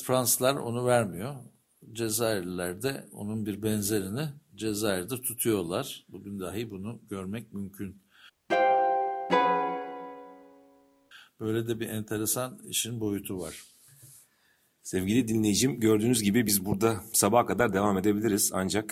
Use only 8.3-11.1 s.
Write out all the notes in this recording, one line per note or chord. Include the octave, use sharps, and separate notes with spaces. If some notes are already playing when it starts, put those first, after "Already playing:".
G4 C5 F5 G5
C#4 G#4 B4 F#5